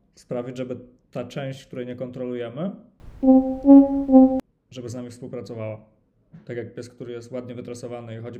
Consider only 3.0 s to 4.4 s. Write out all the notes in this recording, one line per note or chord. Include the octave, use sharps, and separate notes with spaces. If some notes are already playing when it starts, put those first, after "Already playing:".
C4
C#4
C4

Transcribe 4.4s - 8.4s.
żeby z nami współpracowała. Tak jak pies, który jest ładnie wytresowany i chodzi